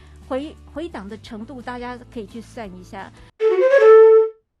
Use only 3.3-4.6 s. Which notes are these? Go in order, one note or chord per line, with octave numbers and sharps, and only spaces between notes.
A4
F#4
C5
C#5
A4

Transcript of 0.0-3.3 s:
回回档的程度，大家可以去算一下。